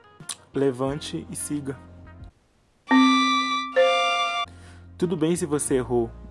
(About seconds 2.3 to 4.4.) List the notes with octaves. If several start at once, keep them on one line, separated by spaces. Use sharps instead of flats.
C4 D6 B6
C5 F5 D6